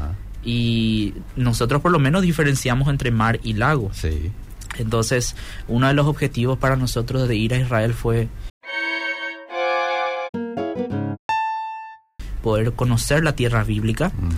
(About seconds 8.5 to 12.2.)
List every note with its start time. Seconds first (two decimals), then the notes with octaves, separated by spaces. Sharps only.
8.67 E4 C#5 A#5 G6 C#7
9.49 F4 C5 F#5 G#5 D6
10.34 A#3
10.57 E4 G#4 C#5 F5
10.75 A#3 B3 B4
10.90 G#2 C#3 C#4
11.29 A5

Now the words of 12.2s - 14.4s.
poder conocer la tierra bíblica,